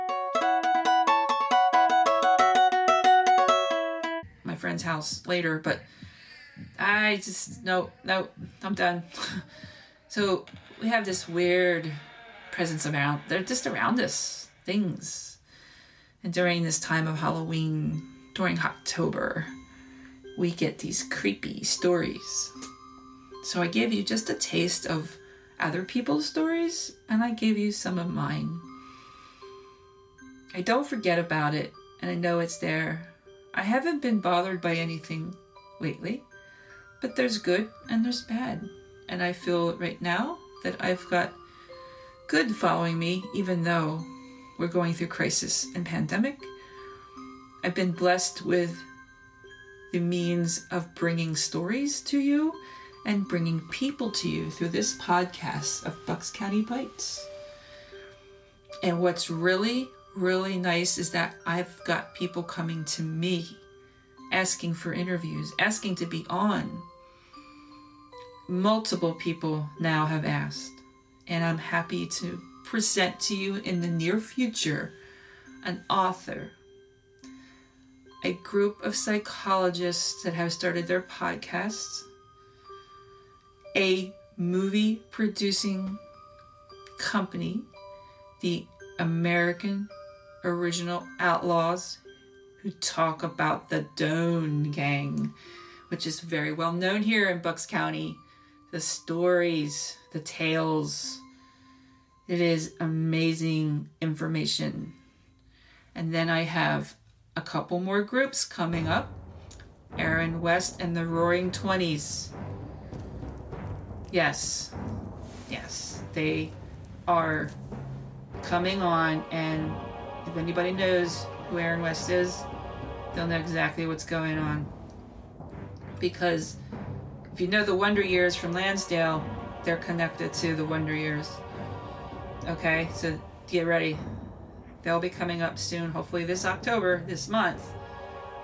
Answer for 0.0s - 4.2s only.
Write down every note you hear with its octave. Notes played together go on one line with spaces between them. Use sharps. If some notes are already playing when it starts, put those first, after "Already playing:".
Already playing: F#4
C#5
E5
E4 F#5
F#5
E4
F#5 B5
C#5 A5 C#6
A5 C#6
C#5
F#5 B5
E4 F#5 B5
F#5
C#5 E5
F#5
F#4 E5
F#5
F#4
E5
F#4 F#5
F#5
C#5
E5
E4
E4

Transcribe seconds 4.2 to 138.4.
my friend's house later, but I just, no, no, I'm done. so we have this weird presence around they're just around us things. And during this time of halloween during october we get these creepy stories. So i gave you just a taste of other people's stories and i gave you some of mine. I don't forget about it and i know it's there i haven't been bothered by anything lately but there's good and there's bad and i feel right now that i've got good following me, even though we're going through crisis and pandemic. I've been blessed with the means of bringing stories to you and bringing people to you through this podcast of Bucks County Bites. And what's really, really nice is that I've got people coming to me asking for interviews, asking to be on. Multiple people now have asked and I'm happy to present to you in the near future an author, a group of psychologists that have started their podcasts, a movie producing company, the American Original Outlaws, who talk about the Doan Gang, which is very well known here in Bucks County the stories, the tales. It is amazing information. And then I have a couple more groups coming up Aaron West and the Roaring Twenties. Yes, yes, they are coming on, and if anybody knows who Aaron West is, they'll know exactly what's going on. Because if you know the Wonder Years from Lansdale, they're connected to the Wonder Years. Okay, so get ready. They'll be coming up soon, hopefully this October, this month.